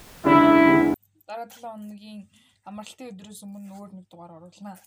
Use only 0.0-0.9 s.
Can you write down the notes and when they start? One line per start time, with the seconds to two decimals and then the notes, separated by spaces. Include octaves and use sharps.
0.24 F#1 E2 C#3 G#3 D4 E4
0.66 F#1 E2 C#3 G#3 D4